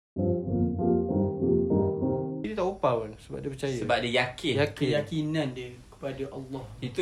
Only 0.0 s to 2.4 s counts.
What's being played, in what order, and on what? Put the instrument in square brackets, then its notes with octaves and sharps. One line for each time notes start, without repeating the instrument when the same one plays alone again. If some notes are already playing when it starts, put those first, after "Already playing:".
[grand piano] G2 F3 C4
G1 F2 F3 A#3
F2 F3 A#3 G4
G2 D#3 G3 C4
F2 C3 F3 A#3 G4
G2 D#3 G3 D#4 A#4
C3 D#3 C4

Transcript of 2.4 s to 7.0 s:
dia tak upah pun Sebab dia percaya Sebab dia yakin. Yakin Keyakinan dia kepada Allah. Itu